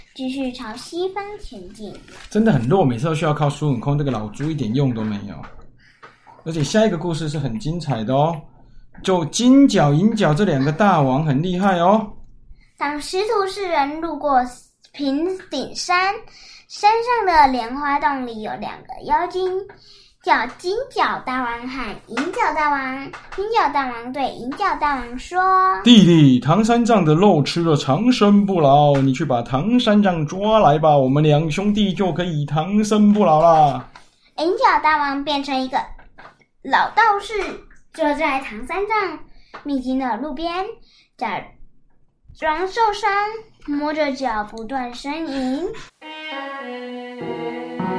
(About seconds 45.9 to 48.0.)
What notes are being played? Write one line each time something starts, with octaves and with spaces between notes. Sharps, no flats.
D#4
C#4
B3
B3
E3 A#3
B3
F#3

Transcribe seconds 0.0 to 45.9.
继续朝西方前进。真的很弱，每次都需要靠孙悟空这个老猪，一点用都没有。而且下一个故事是很精彩的哦。就金角银角这两个大王很厉害哦。当师徒四人路过平顶山，山上的莲花洞里有两个妖精，叫金角大王喊银角大王。金角大王对银角大王说：“弟弟，唐三藏的肉吃了长生不老，你去把唐三藏抓来吧，我们两兄弟就可以长生不老了。”银角大王变成一个老道士。坐在唐三藏秘境的路边，假装受伤，摸着脚不断呻吟。